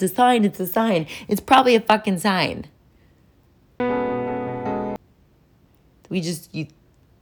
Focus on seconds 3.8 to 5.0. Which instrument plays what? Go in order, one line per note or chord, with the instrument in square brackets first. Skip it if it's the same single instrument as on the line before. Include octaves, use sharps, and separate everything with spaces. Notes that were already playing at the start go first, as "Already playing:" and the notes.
Already playing: [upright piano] B2 [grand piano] B3
[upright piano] G#3 C#4 F#4 A4
B2
G#3 C#4 F#4 A4
B2
G#3 C#4 F#4 A4